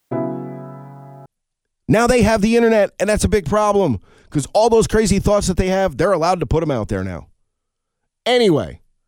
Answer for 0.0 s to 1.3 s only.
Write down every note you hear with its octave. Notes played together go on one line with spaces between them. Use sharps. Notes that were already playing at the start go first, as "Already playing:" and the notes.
C#3 F#3 B3 E4 B4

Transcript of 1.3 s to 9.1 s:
Now they have the internet, and that's a big problem because all those crazy thoughts that they have, they're allowed to put them out there now. Anyway,